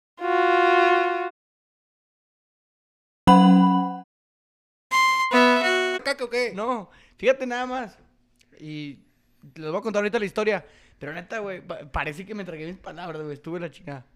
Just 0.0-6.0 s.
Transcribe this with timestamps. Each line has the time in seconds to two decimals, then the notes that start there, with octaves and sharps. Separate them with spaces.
0.22 F4 F#4
3.27 F#3 C#4 F#5 B5 F#7
4.91 C6
5.31 B3 E5
5.63 F#4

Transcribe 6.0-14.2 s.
a caca o qué? No, fíjate nada más. Y les voy a contar ahorita la historia. Pero neta, güey, pa- parece que me tragué mis palabras, güey. Estuve la chingada.